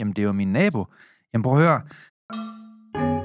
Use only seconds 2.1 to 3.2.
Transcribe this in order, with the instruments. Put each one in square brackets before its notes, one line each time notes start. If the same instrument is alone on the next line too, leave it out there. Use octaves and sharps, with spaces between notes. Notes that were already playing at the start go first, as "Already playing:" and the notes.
[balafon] A3 D6
[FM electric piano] F#2 D#3 B3 [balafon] C#4 F#4 C#5 [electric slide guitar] G#4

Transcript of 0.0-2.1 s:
Jamen, det er jo min nabo. Jamen, prøv at høre.